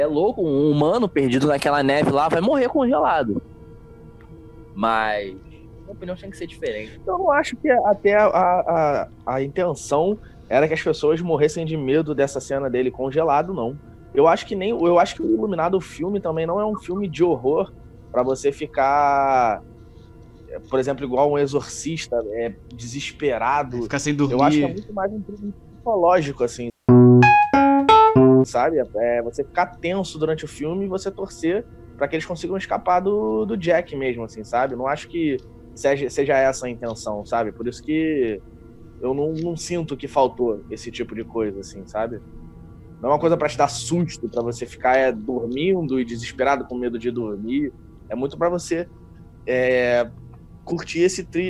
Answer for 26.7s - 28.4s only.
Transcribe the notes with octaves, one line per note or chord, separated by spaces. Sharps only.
B2
G#5
C#4
A4
C3